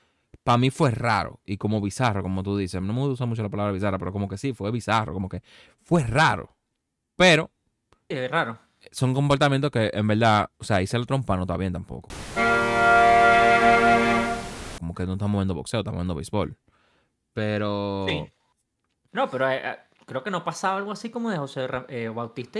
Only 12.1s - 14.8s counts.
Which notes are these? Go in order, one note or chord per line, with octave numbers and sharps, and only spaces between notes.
A#2 G3 A#3 F5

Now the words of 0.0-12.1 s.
Para mí fue raro y como bizarro, como tú dices. No me gusta mucho la palabra bizarra, pero como que sí, fue bizarro, como que fue raro. Pero Es raro. son comportamientos que en verdad, o sea, hice el trompa no está bien tampoco.